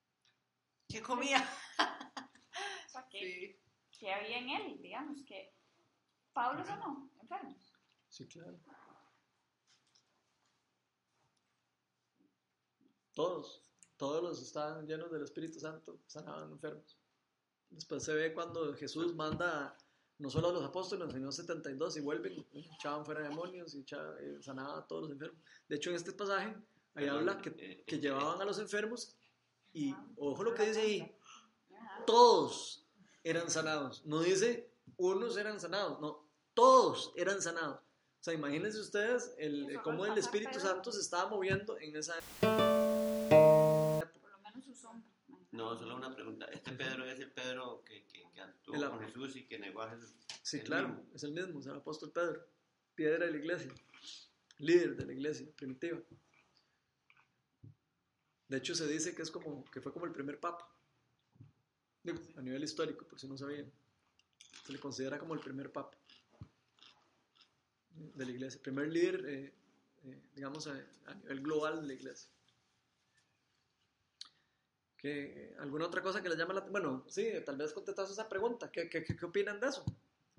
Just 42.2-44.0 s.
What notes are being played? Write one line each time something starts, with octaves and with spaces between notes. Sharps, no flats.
A3
D5
D#3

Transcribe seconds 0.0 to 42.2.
¿Qué comía? O sea, ¿qué, sí que había en él, digamos, que Pablo sanó enfermos. Sí, claro. Todos, todos los estaban llenos del Espíritu Santo, sanaban enfermos. Después se ve cuando Jesús manda no solo a los apóstoles, sino 72 y vuelven, echaban fuera demonios y echaban, eh, sanaban a todos los enfermos. De hecho, en este pasaje, ahí habla que, que llevaban a los enfermos y, ojo lo que dice ahí, todos eran sanados. No dice unos eran sanados, no, todos eran sanados. O sea, imagínense ustedes el, cómo el Espíritu Pedro, Santo se estaba moviendo en esa